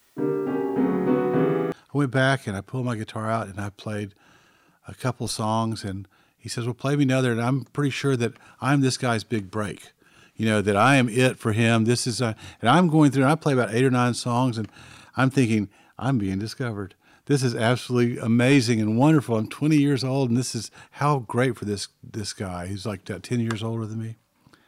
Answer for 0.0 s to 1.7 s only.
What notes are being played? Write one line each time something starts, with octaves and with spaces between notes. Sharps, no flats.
D3 G3 A#3
B2 A#3 C#4 G4
D2 C#3 F#3 B3
D3 F#3 B3 F#4 B4
C#3 E3 G3 B3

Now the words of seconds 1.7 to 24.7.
went back and I pulled my guitar out and I played a couple songs. And he says, Well, play me another. And I'm pretty sure that I'm this guy's big break. You know, that I am it for him. This is, a, and I'm going through, and I play about eight or nine songs, and I'm thinking, I'm being discovered this is absolutely amazing and wonderful. I'm 20 years old, and this is how great for this this guy. He's like uh, 10 years older than me,